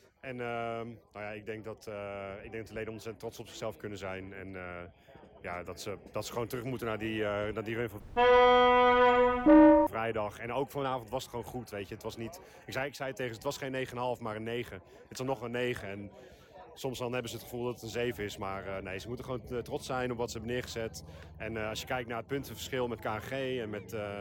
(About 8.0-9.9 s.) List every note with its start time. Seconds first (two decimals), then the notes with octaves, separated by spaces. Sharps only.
8.17 B3
9.46 D#4 D5 A#5